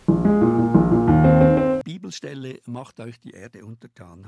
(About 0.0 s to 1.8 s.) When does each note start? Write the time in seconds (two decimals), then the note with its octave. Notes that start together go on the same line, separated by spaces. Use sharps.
0.08 A#1
0.25 G#3
0.41 A#2
0.58 A#2
0.75 A#1
0.91 A#2
1.08 D#2
1.24 C4
1.41 C4
1.57 C4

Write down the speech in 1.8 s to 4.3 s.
Bibelstelle Macht euch die Erde untertan